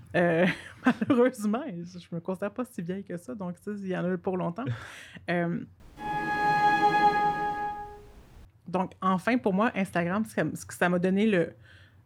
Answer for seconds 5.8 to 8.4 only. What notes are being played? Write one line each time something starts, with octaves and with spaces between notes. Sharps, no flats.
G#4 G#5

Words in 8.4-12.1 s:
donc, enfin, pour moi, Instagram, ça- ce que ça m'a donné le,